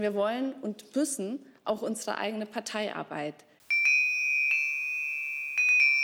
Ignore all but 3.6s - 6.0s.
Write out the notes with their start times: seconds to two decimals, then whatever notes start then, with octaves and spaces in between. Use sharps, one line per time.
3.70 D7
3.85 D#7
4.51 E7
5.58 D#7
5.69 D#7
5.80 D7